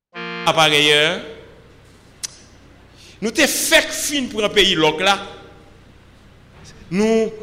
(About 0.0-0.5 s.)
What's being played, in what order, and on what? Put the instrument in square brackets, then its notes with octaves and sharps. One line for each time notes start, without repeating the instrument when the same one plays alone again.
[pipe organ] F3 A#3 F4 A#4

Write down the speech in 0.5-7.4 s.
à pareille heure, nous avons fait fin pour un pays là. Nous,